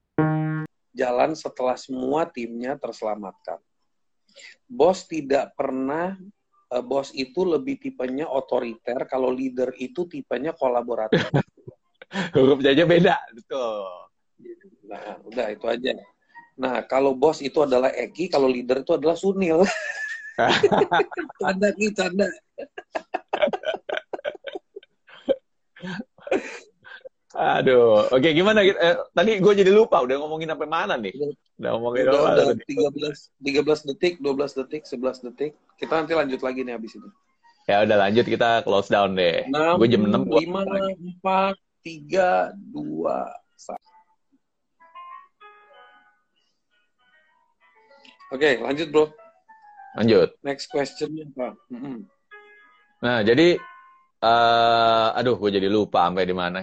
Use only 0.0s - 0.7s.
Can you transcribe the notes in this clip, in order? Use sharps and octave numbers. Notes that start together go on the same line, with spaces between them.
D#3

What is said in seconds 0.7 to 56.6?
jalan setelah semua timnya terselamatkan. Bos tidak pernah uh, bos itu lebih tipenya otoriter, kalau leader itu tipenya kolaboratif. huruf aja beda betul nah udah itu aja nah kalau bos itu adalah Eki kalau leader itu adalah Sunil canda nih canda Aduh, oke gimana? Eh, tadi gue jadi lupa, udah ngomongin sampai mana nih? Udah ngomongin udah, udah 13, 13 detik, 12 detik, 11 detik. Kita nanti lanjut lagi nih abis itu. Ya udah lanjut kita close down deh. 6, gue jam 6 5, 4, 3, 2, 1. Oke, lanjut bro. Lanjut. Next question apa? Mm -hmm. Nah, jadi uh, aduh, gue jadi lupa sampai di mana